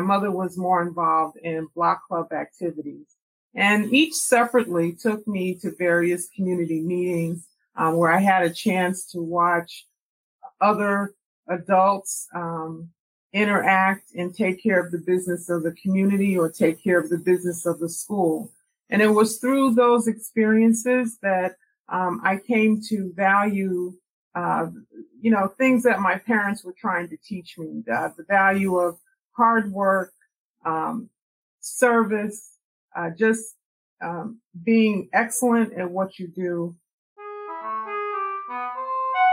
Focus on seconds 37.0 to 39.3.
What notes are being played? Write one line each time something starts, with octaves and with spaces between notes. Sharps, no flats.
G#4
E4
A3
G#4
G4
B3
C5
F#5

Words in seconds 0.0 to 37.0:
mother was more involved in block club activities. And each separately took me to various community meetings um, where I had a chance to watch other adults um, interact and take care of the business of the community or take care of the business of the school. And it was through those experiences that um, I came to value uh, you know, things that my parents were trying to teach me, uh, the value of hard work, um, service, uh, just um, being excellent at what you do